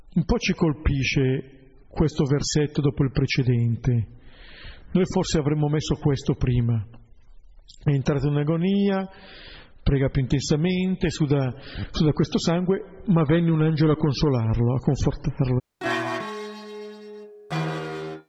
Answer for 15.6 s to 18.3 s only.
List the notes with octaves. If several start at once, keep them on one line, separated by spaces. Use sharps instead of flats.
A#2 E4 F#4
G#3
D#2 D#3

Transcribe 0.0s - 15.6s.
un po' ci colpisce questo versetto dopo il precedente. Noi forse avremmo messo questo prima. È entrato in agonia, prega più intensamente, suda, suda questo sangue, ma venne un angelo a consolarlo, a confortarlo.